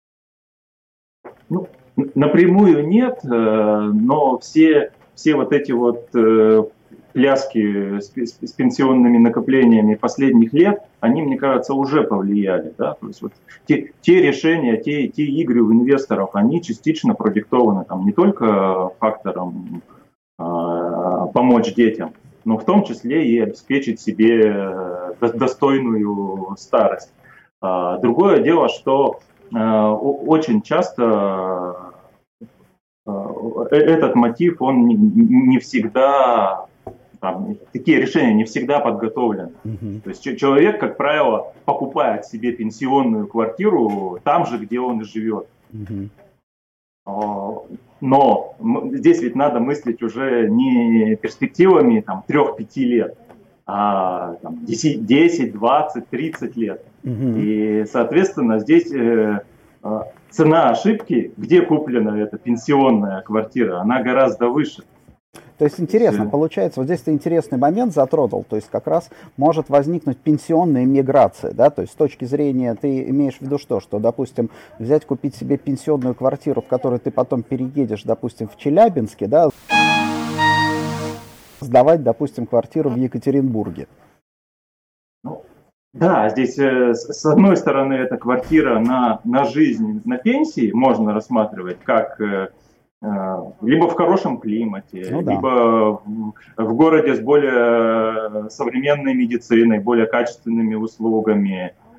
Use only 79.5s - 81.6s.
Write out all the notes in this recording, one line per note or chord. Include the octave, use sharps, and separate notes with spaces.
G#2 D#3 A#3 D#4 G#5
A#5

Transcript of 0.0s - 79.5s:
Ну, напрямую нет, э, но все все вот эти вот э, пляски с, с, пенсионными накоплениями последних лет, они, мне кажется, уже повлияли. Да? То есть вот те, те решения, те, те игры у инвесторов, они частично продиктованы там, не только фактором э, помочь детям, но в том числе и обеспечить себе э, достойную старость. А, другое дело, что э, очень часто этот мотив, он не всегда, там, такие решения не всегда подготовлены. uh То есть человек, как правило, покупает себе пенсионную квартиру там же, где он и живет. uh Но здесь ведь надо мыслить уже не перспективами там, 3-5 лет, а там, 10, 10, 20, 30 лет. uh И, соответственно, здесь э, э, цена ошибки, где куплена эта пенсионная квартира, она гораздо выше. То есть интересно, получается, вот здесь ты интересный момент затронул, то есть как раз может возникнуть пенсионная миграция, да, то есть с точки зрения, ты имеешь в виду что, что, допустим, взять, купить себе пенсионную квартиру, в которую ты потом переедешь, допустим, в Челябинске, да,